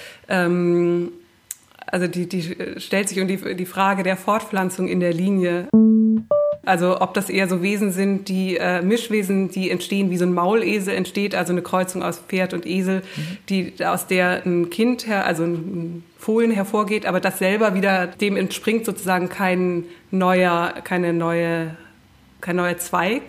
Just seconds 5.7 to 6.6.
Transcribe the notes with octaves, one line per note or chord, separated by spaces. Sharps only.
A3
D5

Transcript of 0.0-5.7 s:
ähm, also die, die stellt sich um die, die Frage der Fortpflanzung in der Linie.